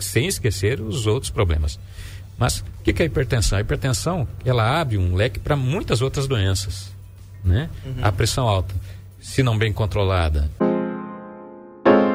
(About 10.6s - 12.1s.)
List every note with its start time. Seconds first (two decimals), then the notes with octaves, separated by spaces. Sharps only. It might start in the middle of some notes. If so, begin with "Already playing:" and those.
Already playing: F3 G#3 C4
11.85 G#3 C4 F4 A4 C#5